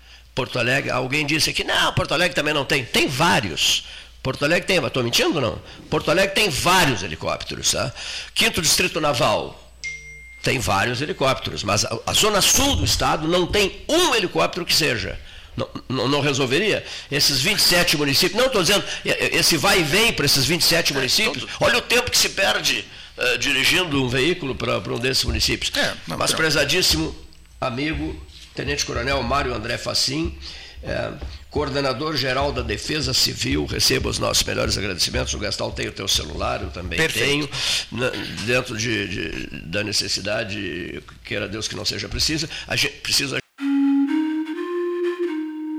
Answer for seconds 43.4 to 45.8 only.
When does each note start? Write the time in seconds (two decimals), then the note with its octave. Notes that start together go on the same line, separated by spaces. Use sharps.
43.60 C#4
44.07 D#4
44.46 D#4
44.55 F4
45.03 F4
45.23 F4
45.27 D#4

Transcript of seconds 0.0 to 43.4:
Porto Alegre, alguém disse que não, Porto Alegre também não tem. Tem vários. Porto Alegre tem, estou mentindo não? Porto Alegre tem vários helicópteros. Tá? Quinto Distrito Naval tem vários helicópteros, mas a, a zona sul do estado não tem um helicóptero que seja. Não, não, não, resolveria? Esses 27 municípios, não estou dizendo, esse vai e vem para esses 27 é, municípios, olha o tempo que se perde uh, dirigindo um veículo para um desses municípios. É, não, Mas, prezadíssimo amigo, Tenente Coronel Mário André Facim, é, coordenador geral da Defesa Civil, receba os nossos melhores agradecimentos. O Gastal tem o teu celular, eu também Perfeito. tenho. dentro de, de, da necessidade, queira Deus que não seja precisa, a gente, preciso, a